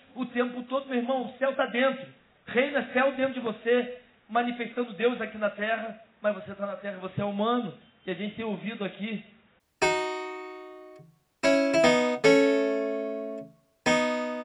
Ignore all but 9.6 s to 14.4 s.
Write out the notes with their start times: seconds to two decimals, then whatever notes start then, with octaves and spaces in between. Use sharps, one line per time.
9.82 D#4 F#4
11.44 C#4 E4
11.74 E4
11.84 B3 D#4
12.24 A3 C#4
13.86 B3 D#4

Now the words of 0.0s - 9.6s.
o tempo todo, meu irmão. O céu está dentro. Reina céu dentro de você, manifestando Deus aqui na terra, mas você está na terra, você é humano. E a gente tem ouvido aqui,